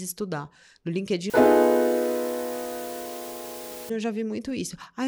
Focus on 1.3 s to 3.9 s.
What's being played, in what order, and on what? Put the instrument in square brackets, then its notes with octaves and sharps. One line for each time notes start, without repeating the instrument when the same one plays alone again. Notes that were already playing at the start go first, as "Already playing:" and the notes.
[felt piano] B3 D#4 F4 G#4 A4 B4